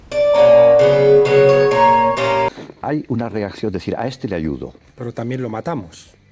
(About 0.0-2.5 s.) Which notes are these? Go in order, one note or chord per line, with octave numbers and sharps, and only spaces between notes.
D5
B2 A#3 C#4
C#3 F#3 B3
C#3 F#3 B3 C#5
C#5
A#2 A#3 C#4 C#5
A#2 A#3 C#4 G4